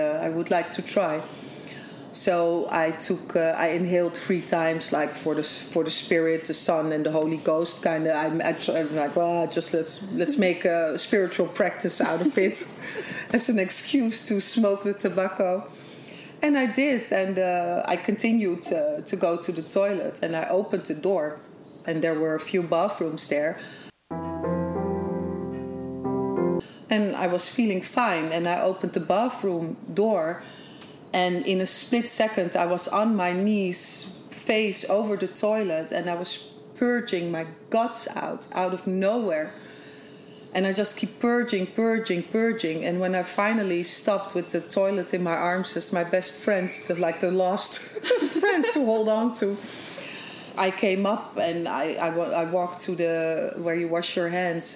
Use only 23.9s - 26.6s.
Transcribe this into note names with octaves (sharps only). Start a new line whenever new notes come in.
F2 E3 E4
E4
F2 F3 F4
F2 G3 G4
F2
C3
C3
C3 G3 G4
F3 F4